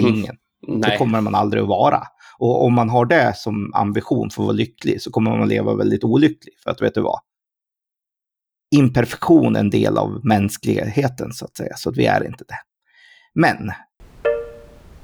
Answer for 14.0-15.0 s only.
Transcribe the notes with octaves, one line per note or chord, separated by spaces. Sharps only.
A#4 D5